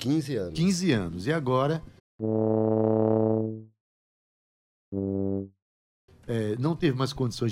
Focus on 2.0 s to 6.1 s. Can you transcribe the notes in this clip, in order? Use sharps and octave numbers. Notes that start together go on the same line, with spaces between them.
A2
G2